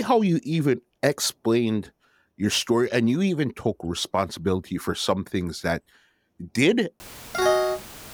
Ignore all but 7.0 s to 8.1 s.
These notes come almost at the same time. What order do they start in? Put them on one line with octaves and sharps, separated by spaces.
F5 F#4 G#5 D#5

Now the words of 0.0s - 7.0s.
how you even explained your story, and you even took responsibility for some things that did